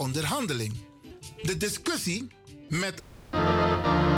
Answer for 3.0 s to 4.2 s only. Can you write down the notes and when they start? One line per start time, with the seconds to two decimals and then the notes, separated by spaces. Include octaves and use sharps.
3.33 F2 D#3 A3 C4 D#4
3.46 A#4 D5
3.58 C5 D#5
3.84 D#2 D3 F3 A#4 D5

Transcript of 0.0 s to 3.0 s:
onderhandeling. De discussie met